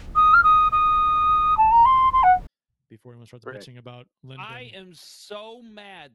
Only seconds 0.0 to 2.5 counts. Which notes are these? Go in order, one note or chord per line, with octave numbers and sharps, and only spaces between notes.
D#6
F6
D#6
D#6
A5
A#5
C6
C6
F#5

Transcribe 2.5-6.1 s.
before anyone starts Right. bitching about Lindgren, I am so mad